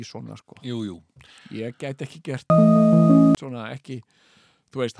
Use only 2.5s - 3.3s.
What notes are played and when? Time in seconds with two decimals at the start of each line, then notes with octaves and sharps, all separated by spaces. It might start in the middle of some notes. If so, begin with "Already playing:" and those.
Already playing: E3 D#5 D#6
2.58 A3
2.75 A3
2.92 E3
3.09 C#4